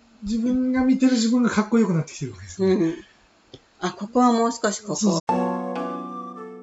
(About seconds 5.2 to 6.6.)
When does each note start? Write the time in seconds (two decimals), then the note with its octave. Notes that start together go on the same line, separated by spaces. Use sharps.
5.29 F#3 B3 F4 C#5 A5
5.76 E3 C#4 D6
6.36 A4